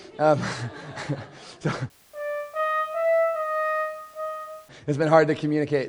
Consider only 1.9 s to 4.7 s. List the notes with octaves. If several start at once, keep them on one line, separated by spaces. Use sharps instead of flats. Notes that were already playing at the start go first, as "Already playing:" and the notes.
D5
D#5
E5
D#5
D#5